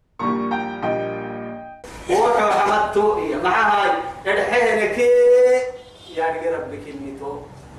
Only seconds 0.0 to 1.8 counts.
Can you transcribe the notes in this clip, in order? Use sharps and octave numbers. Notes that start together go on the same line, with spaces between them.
A#1 A#2 G3 A#3 A#5 C#6
G5 A#5
A#1 A#2 G3 A#3 D#5 G5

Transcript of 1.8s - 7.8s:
وحو حمدتو مع هاي. ارحينك يا رجل ربك النتو